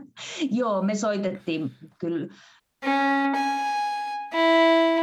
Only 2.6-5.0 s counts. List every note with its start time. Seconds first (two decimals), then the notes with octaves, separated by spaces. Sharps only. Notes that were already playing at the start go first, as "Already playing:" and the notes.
2.83 C#4
3.35 G#5
4.33 E4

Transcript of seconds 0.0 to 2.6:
Joo, me soitettiin kyllä